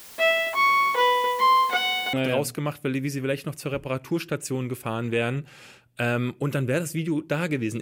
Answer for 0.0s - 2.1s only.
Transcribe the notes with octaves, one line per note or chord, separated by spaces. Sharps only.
E5
C#6
B4
C6
F#5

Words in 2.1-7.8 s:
ja, draus gemacht, weil die, wie sie vielleicht noch zur Reparaturstation gefahren wären ähm, und dann wäre das Video da gewesen.